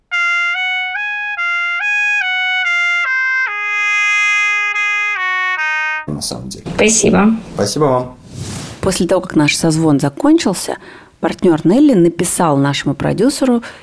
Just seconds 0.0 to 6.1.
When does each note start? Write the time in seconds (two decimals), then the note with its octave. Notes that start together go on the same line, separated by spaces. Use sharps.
0.12 F5
0.55 F#5
0.95 G#5
1.37 F5
1.81 G#5
2.21 F#5
2.65 F5
3.05 C5
3.47 G#4
4.74 G#4
5.16 F#4
5.57 D#4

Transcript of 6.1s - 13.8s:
на самом деле. Спасибо. Спасибо вам. После того, как наш созвон закончился, партнер Нелли написал нашему продюсеру